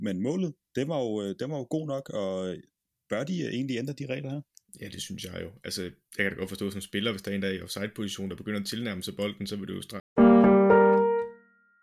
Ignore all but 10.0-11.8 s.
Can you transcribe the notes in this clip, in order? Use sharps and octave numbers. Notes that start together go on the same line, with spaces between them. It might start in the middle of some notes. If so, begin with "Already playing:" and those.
G3 A#3
G3
A#4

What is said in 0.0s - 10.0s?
Men målet, det var jo, øh, det var jo god nok, og øh, bør de øh, egentlig ændre de regler her? Ja, det synes jeg jo. Altså, jeg kan da godt forstå som spiller, hvis der er en, der er i offside-position, der begynder at tilnærme sig bolden, så vil du jo